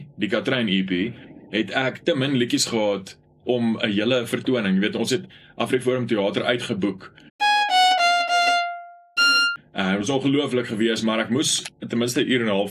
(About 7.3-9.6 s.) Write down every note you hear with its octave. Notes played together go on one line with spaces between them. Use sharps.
G#5
F#5
F5
F5
F6